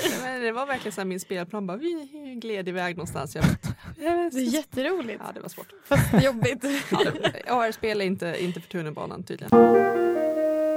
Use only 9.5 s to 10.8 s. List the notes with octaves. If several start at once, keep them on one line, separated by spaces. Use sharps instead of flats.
A#3 F4
G4
F4
D#4
D#4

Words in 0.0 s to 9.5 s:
Det var verkligen så här min spelplan bara vi gled iväg någonstans. Jag bara, Det är jätteroligt, ja, det var svårt. fast jobbigt. Ja, AR-spel är inte, inte för tunnelbanan tydligen.